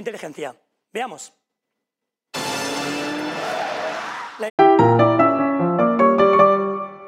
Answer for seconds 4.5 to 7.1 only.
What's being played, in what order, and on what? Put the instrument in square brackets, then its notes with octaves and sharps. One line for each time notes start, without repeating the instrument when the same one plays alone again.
[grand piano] E4 G4 G5
A#2 A#4 A#5
E4 D5 D6
C#4 E5 E6
C#4
F3
A#3 D5 D6
G3 C#5 C#6
G3 D5 D6
C#6
G3 D5 D6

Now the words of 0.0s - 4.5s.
inteligencia. Veamos. La